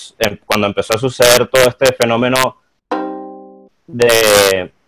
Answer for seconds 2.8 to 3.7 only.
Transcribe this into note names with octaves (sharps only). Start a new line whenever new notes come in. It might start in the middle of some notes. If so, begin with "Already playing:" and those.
G3 C4 D#4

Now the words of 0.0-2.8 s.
em, cuando empezó a suceder todo este fenómeno